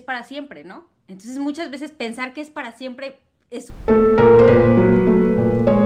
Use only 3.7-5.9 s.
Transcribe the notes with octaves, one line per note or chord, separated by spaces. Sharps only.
A3 A4
A#2 A#4
C5
A#2 B4
F#3
A3
A#2
G#3 C#5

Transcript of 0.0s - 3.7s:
para siempre, ¿no? Entonces muchas veces pensar que es para siempre es